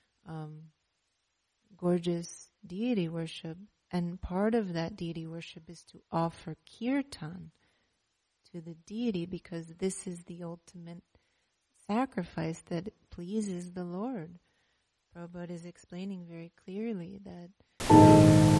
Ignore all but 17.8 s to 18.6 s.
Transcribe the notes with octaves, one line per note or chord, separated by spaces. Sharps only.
A#1 G#2 D#3 A4 A5